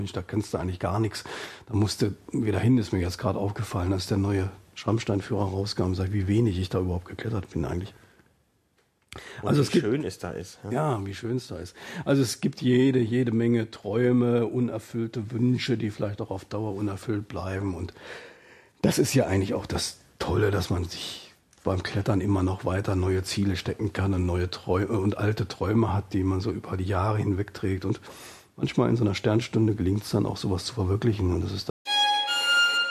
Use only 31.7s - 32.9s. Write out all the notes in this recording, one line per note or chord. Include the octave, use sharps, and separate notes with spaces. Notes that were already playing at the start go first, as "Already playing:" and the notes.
G#5
F6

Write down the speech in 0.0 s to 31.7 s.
Mensch, da kennst du eigentlich gar nichts. Da musste wieder hin, ist mir jetzt gerade aufgefallen, als der neue Schrammsteinführer rauskam, sag, wie wenig ich da überhaupt geklettert bin eigentlich. Und Also wie es gibt- schön es da ist. Ja. Ja, wie schön es da ist. Also es gibt jede, jede Menge Träume, unerfüllte Wünsche, die vielleicht auch auf Dauer unerfüllt bleiben. Und das ist ja eigentlich auch das Tolle, dass man sich beim Klettern immer noch weiter neue Ziele stecken kann und neue Träume und alte Träume hat, die man so über die Jahre hinweg trägt. Und manchmal in so einer Sternstunde gelingt es dann auch sowas zu verwirklichen und das ist